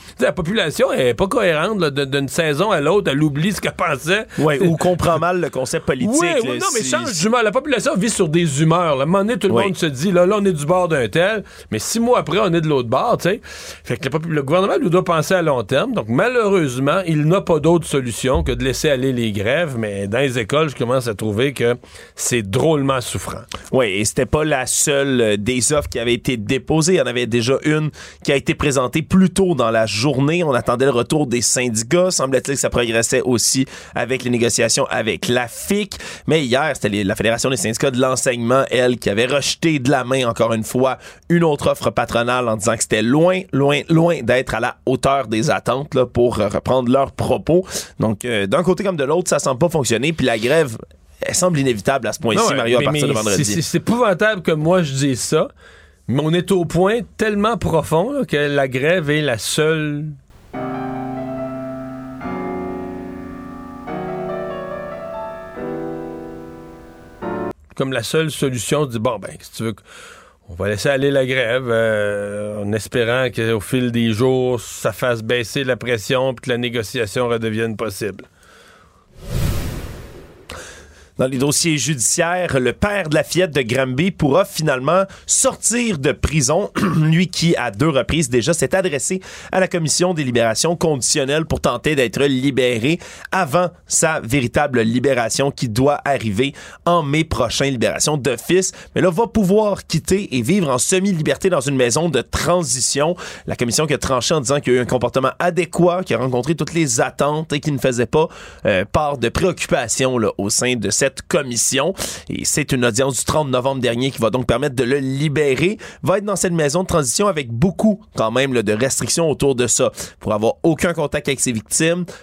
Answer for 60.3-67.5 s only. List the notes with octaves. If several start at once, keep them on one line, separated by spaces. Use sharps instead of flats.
C3 D#3 G3 A#3 D#4 F#5
G5
F#5
E5
E5
E2 C#3 F#3 F5
D#3 F#3 A#3 D#4 F#5
E5
D5
C#5
D5
E5
A5
D#3 G3 B3 E4
A2 F#3 A3 D4 F4 A#5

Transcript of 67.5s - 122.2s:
comme la seule solution. Dire, bon, ben, si tu veux, on va laisser aller la grève euh, en espérant qu'au fil des jours, ça fasse baisser la pression et que la négociation redevienne possible. Dans les dossiers judiciaires, le père de la fillette de Granby pourra finalement sortir de prison. Lui qui, à deux reprises déjà, s'est adressé à la commission des libérations conditionnelles pour tenter d'être libéré avant sa véritable libération qui doit arriver en mai prochain, libération d'office. Mais là, va pouvoir quitter et vivre en semi-liberté dans une maison de transition. La commission qui a tranché en disant qu'il y a eu un comportement adéquat, qui a rencontré toutes les attentes et qui ne faisait pas euh, part de préoccupation là, au sein de cette commission. Et c'est une audience du 30 novembre dernier qui va donc permettre de le libérer. Va être dans cette maison de transition avec beaucoup, quand même, de restrictions autour de ça. Pour avoir aucun contact avec ses victimes,